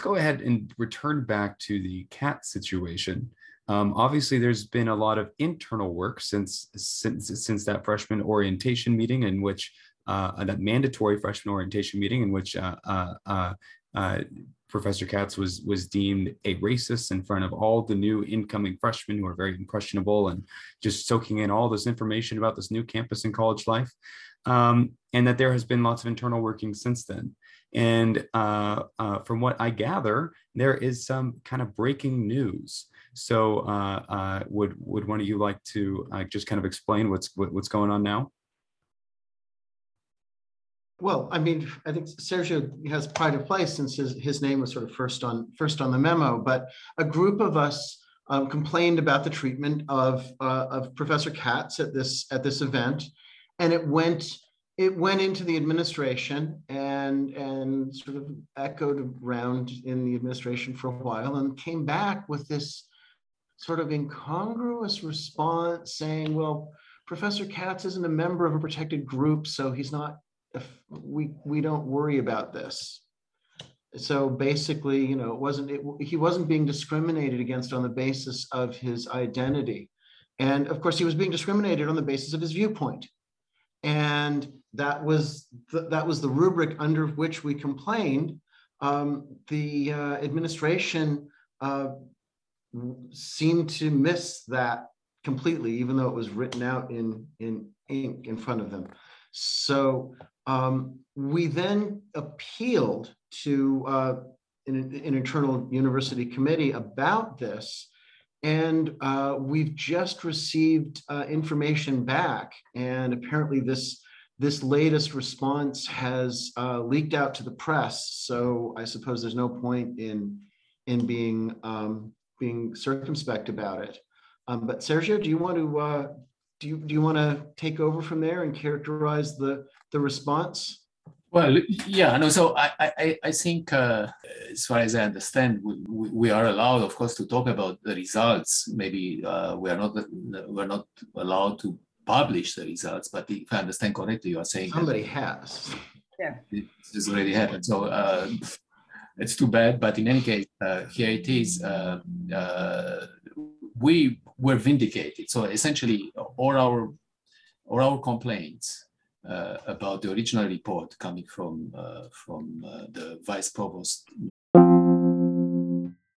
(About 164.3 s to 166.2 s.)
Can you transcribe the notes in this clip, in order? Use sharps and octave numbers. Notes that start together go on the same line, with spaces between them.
F3 C4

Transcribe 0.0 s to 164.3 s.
go ahead and return back to the cat situation. Um, obviously, there's been a lot of internal work since since since that freshman orientation meeting, in which uh, that mandatory freshman orientation meeting, in which uh, uh, uh, uh Professor Katz was was deemed a racist in front of all the new incoming freshmen who are very impressionable and just soaking in all this information about this new campus and college life, um, and that there has been lots of internal working since then. And uh, uh, from what I gather, there is some kind of breaking news. So, uh, uh would would one of you like to uh, just kind of explain what's what, what's going on now? Well, I mean, I think Sergiu has pride of place since his, his name was sort of first on first on the memo. But a group of us um, complained about the treatment of uh, of Professor Katz at this at this event, and it went it went into the administration and and sort of echoed around in the administration for a while, and came back with this sort of incongruous response saying, "Well." Professor Katz isn't a member of a protected group, so he's not we we don't worry about this. So basically you know it wasn't it, he wasn't being discriminated against on the basis of his identity. And of course he was being discriminated on the basis of his viewpoint. And that was the, that was the rubric under which we complained. Um, the uh, administration uh, seemed to miss that completely even though it was written out in in ink in front of them. So um, we then appealed to uh, an, an, internal university committee about this, and uh, we've just received uh, information back. And apparently, this this latest response has uh, leaked out to the press. So I suppose there's no point in in being um, being circumspect about it. Um, but Sergiu, do you want to uh, do you do you want to take over from there and characterize the the response? Well, yeah, no. So I, I, I think, uh, as far as I understand, we, we are allowed, of course, to talk about the results. Maybe uh, we are not we're not allowed to publish the results. But if I understand correctly, you are saying somebody has. Yeah, this already happened. So uh, it's too bad. But in any case, uh, here it is. Uh, uh, we were vindicated. So essentially, all our all our complaints about the original report coming from uh, from uh, the vice provost